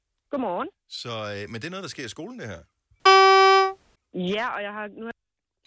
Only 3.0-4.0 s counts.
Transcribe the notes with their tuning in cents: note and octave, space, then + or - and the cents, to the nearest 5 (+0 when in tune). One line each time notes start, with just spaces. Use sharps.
G4 -30